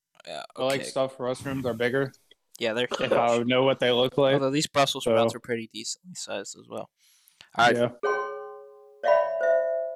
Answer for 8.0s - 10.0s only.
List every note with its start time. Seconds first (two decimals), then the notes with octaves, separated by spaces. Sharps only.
8.03 G#4 C#5 G5 C6
9.03 C#5 D5 E5 F5 G5 B5
9.41 C5 E5